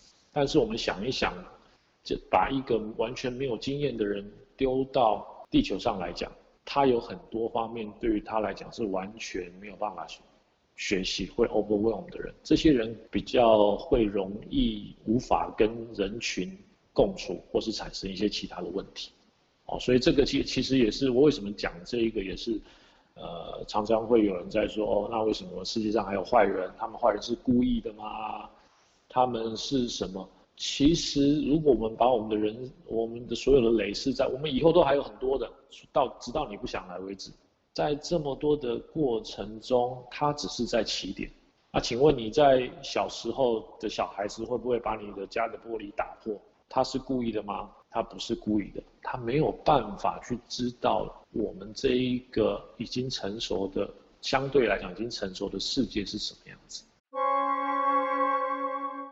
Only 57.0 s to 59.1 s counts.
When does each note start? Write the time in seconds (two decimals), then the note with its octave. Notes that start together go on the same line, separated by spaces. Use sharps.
57.13 C#4 C5 C#6